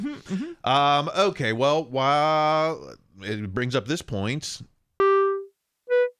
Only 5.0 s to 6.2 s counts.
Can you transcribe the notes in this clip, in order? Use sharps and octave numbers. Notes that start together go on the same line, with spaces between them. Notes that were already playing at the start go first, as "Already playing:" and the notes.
Already playing: G4
B4